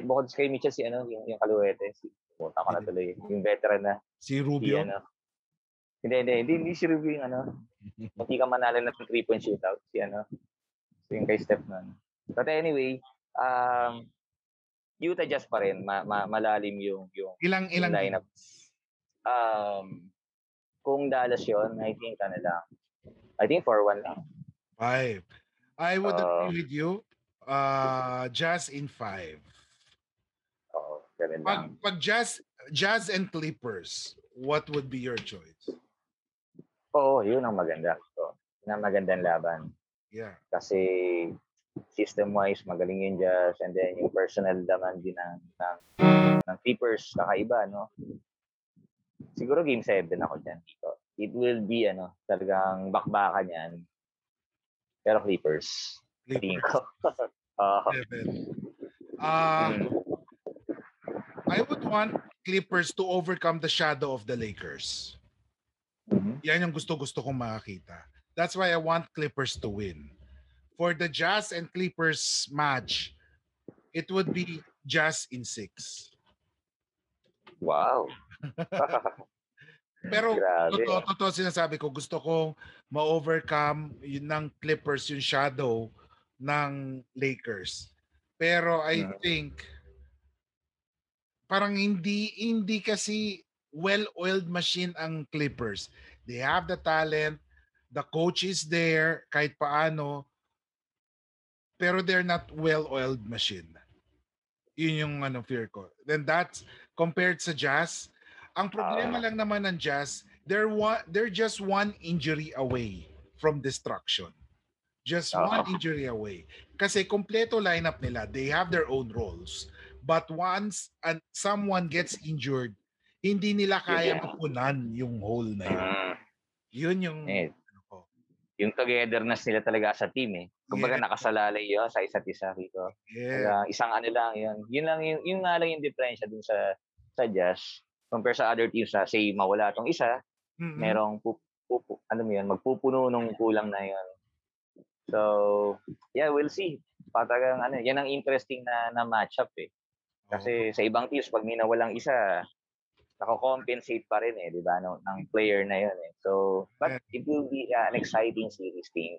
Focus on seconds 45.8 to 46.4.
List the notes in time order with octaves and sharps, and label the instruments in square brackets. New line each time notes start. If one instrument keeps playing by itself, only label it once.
[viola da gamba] D#3 F#3